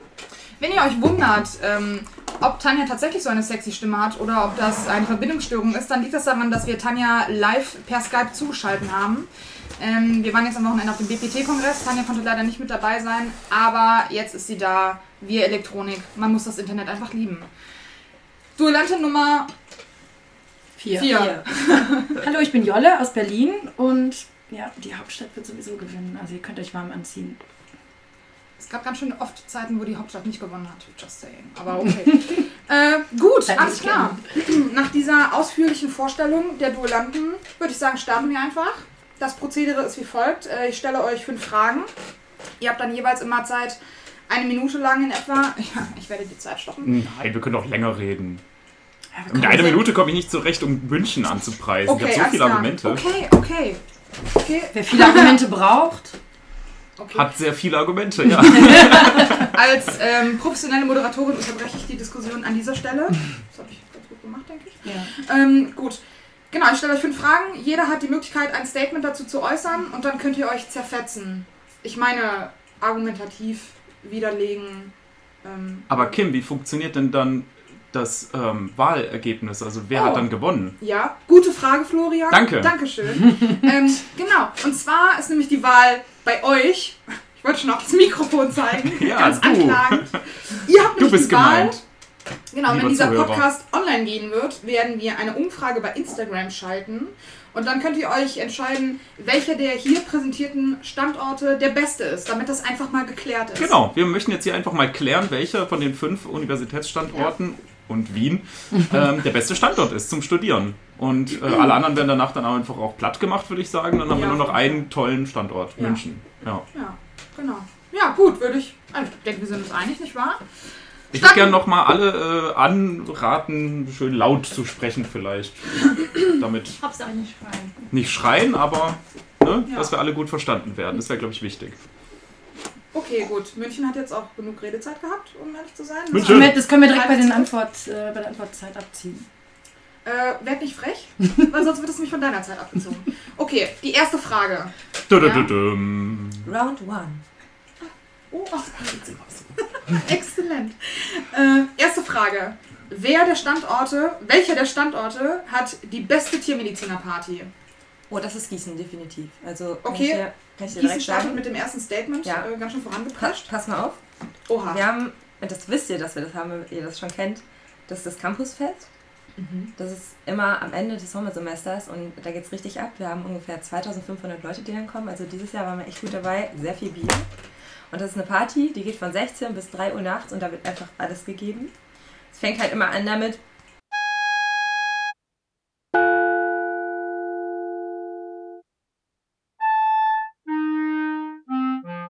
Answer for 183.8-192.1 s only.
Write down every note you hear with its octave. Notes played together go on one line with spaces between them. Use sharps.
G#5
F4 A4 F5 G#5 F#6
A5
D#4
C4
F3